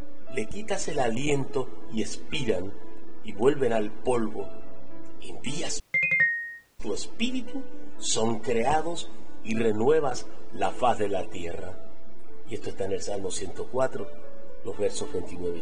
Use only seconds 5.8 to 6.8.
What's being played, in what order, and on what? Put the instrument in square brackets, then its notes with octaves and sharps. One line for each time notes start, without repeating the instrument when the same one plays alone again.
[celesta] C7
D#7
C7
A#6